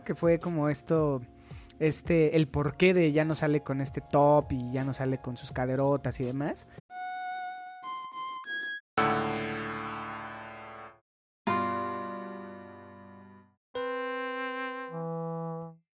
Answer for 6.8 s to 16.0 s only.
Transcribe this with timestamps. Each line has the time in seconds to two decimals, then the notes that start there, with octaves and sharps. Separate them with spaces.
6.93 F#5
7.84 C6
8.14 C6
8.47 G#6
8.97 C#2 A2 D3 F#5 E6
11.47 G2 B2 F4 D5 C6
13.75 C4 B4
14.90 E3